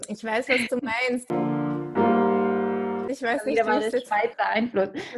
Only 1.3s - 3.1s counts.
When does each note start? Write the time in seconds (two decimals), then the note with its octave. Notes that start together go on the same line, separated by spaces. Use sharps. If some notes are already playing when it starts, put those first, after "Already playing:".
Already playing: D3 F3 A#3 F4
1.95 G#2 G3 A#3 F4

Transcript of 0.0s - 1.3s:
Ich weiß, was du meinst.